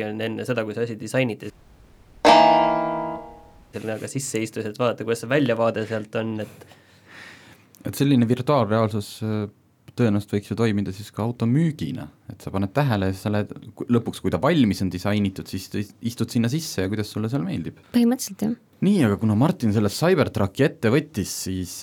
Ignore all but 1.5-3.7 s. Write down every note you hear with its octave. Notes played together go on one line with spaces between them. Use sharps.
D#3 E3 A#3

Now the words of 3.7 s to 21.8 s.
sinna ka sisse istus, et vaadata, kuidas see väljavaade sealt on, et et selline virtuaalreaalsus äh, tõenäoliselt võiks ju toimida siis ka auto müügina, et sa paned tähele ja siis sa lähed, lõpuks, kui ta valmis on disainitud, siis istud sinna sisse ja kuidas sulle seal meeldib. põhimõtteliselt jah. nii, aga kuna Martin selle Cybertrucki ette võttis, siis